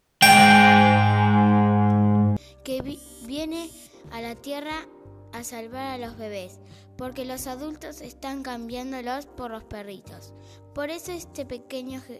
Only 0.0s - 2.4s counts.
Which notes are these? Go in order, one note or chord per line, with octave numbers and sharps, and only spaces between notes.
G#2 G#3 G5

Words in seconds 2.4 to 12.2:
que vi viene a la tierra a salvar a los bebés, porque los adultos están cambiándolos por los perritos. Por eso este pequeño